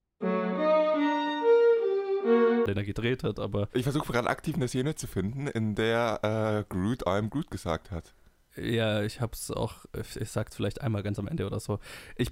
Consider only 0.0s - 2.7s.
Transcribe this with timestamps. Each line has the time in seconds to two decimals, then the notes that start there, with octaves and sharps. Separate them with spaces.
0.21 F#3 A3
0.56 D#4
0.96 D4 A#5
1.42 A#4
1.80 G4
2.23 A#3 F#4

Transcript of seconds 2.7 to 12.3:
den er gedreht hat, aber Ich versuche gerade aktiv eine Szene zu finden, in der äh, Groot I'm Groot gesagt hat. Ja, ich hab's auch, ich sag's vielleicht einmal ganz am Ende oder so. Ich